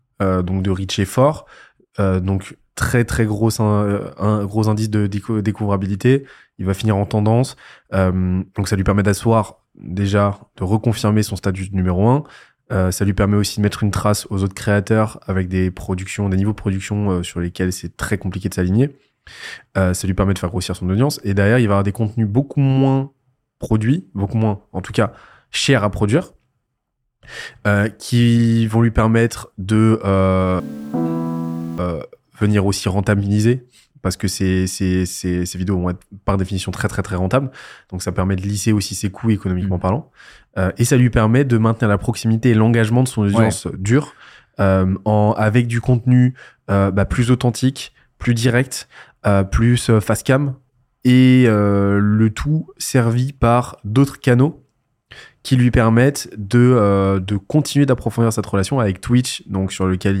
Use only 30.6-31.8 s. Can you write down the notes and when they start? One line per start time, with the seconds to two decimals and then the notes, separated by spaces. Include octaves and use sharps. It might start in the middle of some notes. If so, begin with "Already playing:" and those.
Already playing: D3 A3 C4
30.93 E3 B3 E4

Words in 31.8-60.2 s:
venir aussi rentabiliser. Parce que ces, ces, ces, ces vidéos vont être par définition très très très rentables. Donc ça permet de lisser aussi ses coûts économiquement Mhm. parlant. Euh, et ça lui permet de maintenir la proximité et l'engagement de son audience dure euh, en, avec du contenu euh, bah, plus authentique, plus direct, plus face cam et le tout servi par d'autres canaux qui lui permettent de, euh, de continuer d'approfondir cette relation avec Twitch, donc sur lequel